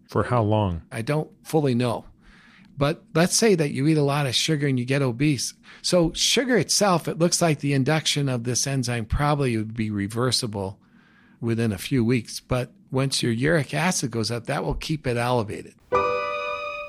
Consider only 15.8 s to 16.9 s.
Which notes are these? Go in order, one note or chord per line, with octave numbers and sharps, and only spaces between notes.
B4 D5 D6 D#6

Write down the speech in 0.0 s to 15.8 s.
For how long? I don't fully know. But let's say that you eat a lot of sugar and you get obese. So sugar itself, it looks like the induction of this enzyme probably would be reversible within a few weeks. But once your uric acid goes up, that will keep it elevated.